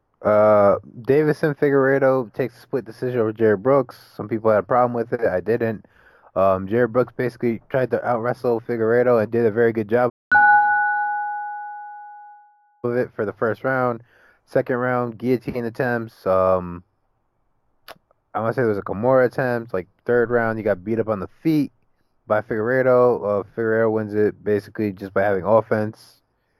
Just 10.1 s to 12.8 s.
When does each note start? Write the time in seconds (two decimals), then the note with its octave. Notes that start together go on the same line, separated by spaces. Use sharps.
10.32 G#5 F#6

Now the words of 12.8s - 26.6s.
of it for the first round. Second round, guillotine attempts. Um, I want to say there was a Kimura attempt. Like third round, he got beat up on the feet by Figueiredo. Uh, Figueiredo wins it basically just by having offense.